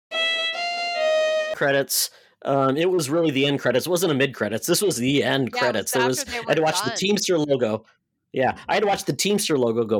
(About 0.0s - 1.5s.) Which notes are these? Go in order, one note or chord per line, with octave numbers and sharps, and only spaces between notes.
E5
F5
D#5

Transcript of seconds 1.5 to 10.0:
credits, um, it was really the end credits. It wasn't a mid credits. This was the end Yeah, credits. was There was I had to were watch the. Teamster logo. Yeah, I had to watch the Teamster logo go